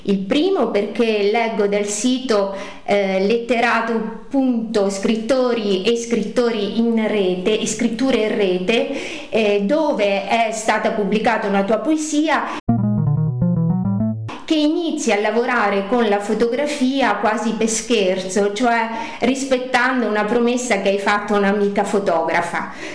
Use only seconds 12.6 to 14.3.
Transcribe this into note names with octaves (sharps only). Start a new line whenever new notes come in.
A#2 A#3
G3
G#3
D#3
D3
D#3
B2
F3
E3
F#3
A2 G3
A3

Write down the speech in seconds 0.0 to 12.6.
Il primo perché leggo dal sito eh, letterato.scrittori e scrittori in rete, e scritture in rete, eh, dove è stata pubblicata una tua poesia